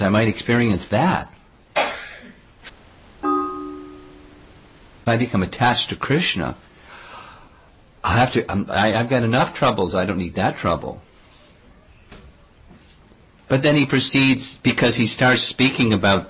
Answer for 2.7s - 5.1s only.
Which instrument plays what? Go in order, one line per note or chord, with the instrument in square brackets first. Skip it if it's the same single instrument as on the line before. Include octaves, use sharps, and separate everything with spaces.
[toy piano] D4 F#4 D#6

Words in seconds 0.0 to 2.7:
I might experience that. If